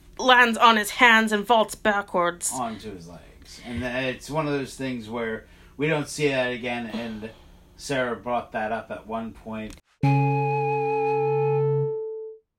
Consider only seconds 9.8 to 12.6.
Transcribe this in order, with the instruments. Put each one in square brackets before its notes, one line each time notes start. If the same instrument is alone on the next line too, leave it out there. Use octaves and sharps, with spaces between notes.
[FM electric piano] C#3 [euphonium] A4 [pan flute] G#5